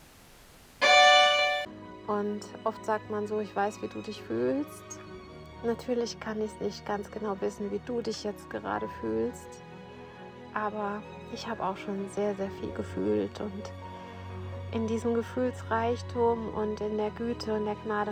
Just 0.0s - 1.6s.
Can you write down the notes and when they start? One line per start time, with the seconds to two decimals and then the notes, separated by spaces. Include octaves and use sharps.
0.82 D5 F#5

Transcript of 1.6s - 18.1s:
Und oft sagt man so, ich weiß, wie du dich fühlst. Natürlich kann ich es nicht ganz genau wissen, wie du dich jetzt gerade fühlst. Aber ich habe auch schon sehr, sehr viel gefühlt. Und in diesem Gefühlsreichtum und in der Güte und der Gnade